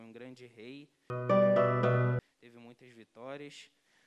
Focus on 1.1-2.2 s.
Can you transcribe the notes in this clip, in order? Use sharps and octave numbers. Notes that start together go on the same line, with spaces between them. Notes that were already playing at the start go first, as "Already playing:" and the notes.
Already playing: B2 D#5
G3 D5
B2 E5
B2 E5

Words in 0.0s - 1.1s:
um grande rei,